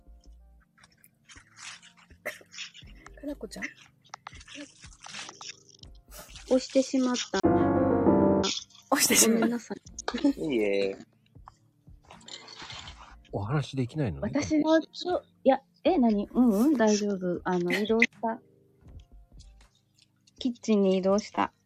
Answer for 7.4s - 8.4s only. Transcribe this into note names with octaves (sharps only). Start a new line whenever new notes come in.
G1 F2 E3 F4
C#4
C4
A#3
G1 F2 E3 G3
G3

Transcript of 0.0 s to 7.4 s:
かなこちゃん？押してしまった。